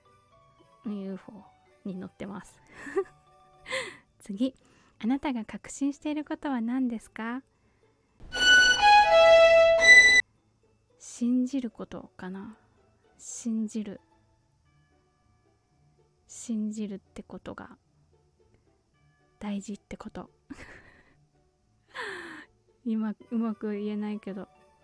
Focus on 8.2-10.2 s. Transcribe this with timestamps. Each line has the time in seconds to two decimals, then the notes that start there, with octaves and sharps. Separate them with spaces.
8.35 F#6
8.81 G#5
9.11 E5
9.82 B6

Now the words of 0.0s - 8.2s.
UFO に乗ってます。次。あなたが確信していることは何ですか？